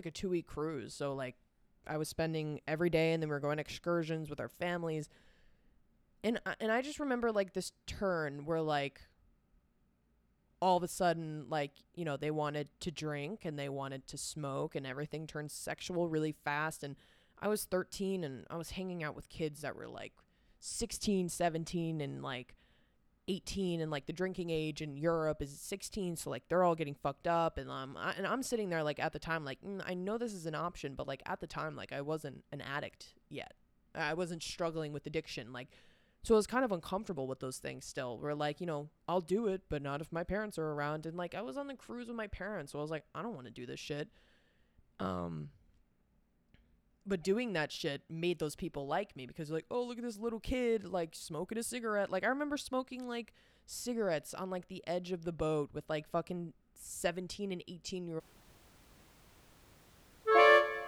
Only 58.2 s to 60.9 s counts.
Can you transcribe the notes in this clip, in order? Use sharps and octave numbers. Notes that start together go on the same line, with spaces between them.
F4 A4 C#5 D5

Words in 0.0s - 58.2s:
like a 2-week cruise. So like I was spending every day and then we were going excursions with our families. And and I just remember like this turn where like all of a sudden like, you know, they wanted to drink and they wanted to smoke and everything turned sexual really fast. And I was 13 and I was hanging out with kids that were like 16, 17 and like 18 and like the drinking age in Europe is 16 so like they're all getting fucked up. And um I, and I'm sitting there like at the time like mm, I know this is an option but like at the time like I wasn't an addict yet. I wasn't struggling with addiction. Like so I was kind of uncomfortable with those things still. Where like, you know, I'll do it, but not if my parents are around and like I was on the cruise with my parents, so I was like I don't want to do this shit. Um but doing that shit made those people like me because like, oh, look at this little kid like smoking a cigarette. Like I remember smoking like cigarettes on like the edge of the boat with like fucking 17 and 18 year